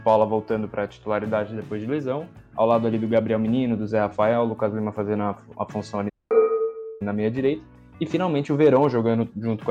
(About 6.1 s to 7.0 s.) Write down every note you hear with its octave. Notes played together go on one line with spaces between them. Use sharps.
A4